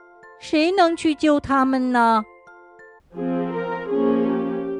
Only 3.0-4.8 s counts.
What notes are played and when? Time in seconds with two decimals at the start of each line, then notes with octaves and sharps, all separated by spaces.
3.14 F3 C4 G#4
3.52 A#4
3.89 F3 A#3 C#4 G#4
4.27 G4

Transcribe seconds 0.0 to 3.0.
谁能去救他们呢？